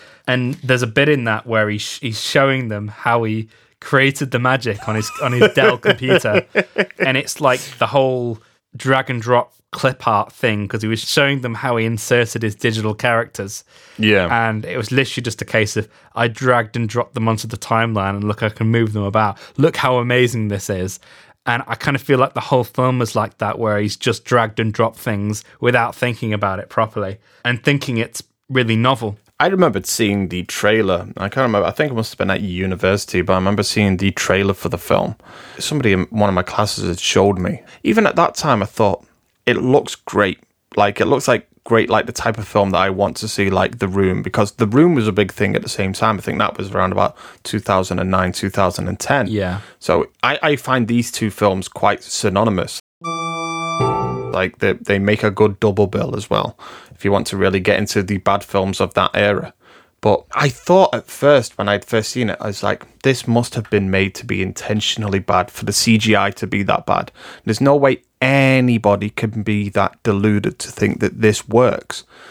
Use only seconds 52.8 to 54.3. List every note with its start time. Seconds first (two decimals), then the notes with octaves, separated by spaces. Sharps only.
53.04 E3 D6
53.80 B1 G4 A4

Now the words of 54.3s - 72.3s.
Like they they make a good double bill as well. If you want to really get into the bad films of that era. But I thought at first, when I'd first seen it, I was like, this must have been made to be intentionally bad for the CGI to be that bad. There's no way anybody can be that deluded to think that this works.